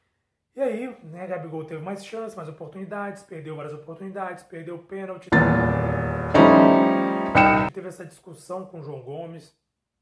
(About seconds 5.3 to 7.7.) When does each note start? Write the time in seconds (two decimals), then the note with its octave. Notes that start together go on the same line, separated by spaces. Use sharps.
5.32 D#1 E2 A#2 A6
6.34 F3 G3 A3 C#4 D#4 E4
7.35 C2 D#4 G5 C#7 E7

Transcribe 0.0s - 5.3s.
E aí, né, Gabigol teve mais chances, mais oportunidades, perdeu várias oportunidades, perdeu o pênalti,